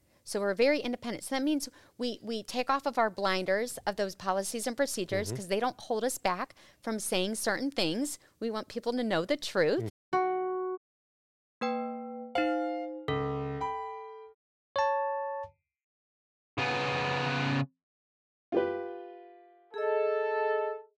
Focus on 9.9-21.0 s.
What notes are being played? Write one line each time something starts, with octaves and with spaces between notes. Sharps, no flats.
F#4
A#3 B4 G5
D#4 C5 F5
C#2 A4
G5 B5
C#5 A5
C#3 B3
F4 G4 B4
G#4 A4 D#5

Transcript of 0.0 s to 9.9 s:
So we're very independent. So that means we we take off of our blinders of those policies and procedures Mm-hmm. because they don't hold us back from saying certain things. We want people to know the truth.